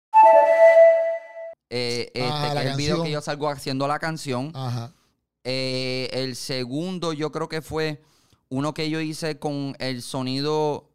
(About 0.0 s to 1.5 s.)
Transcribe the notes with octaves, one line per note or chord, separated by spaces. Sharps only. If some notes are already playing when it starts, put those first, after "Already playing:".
A5
E5
D5
E5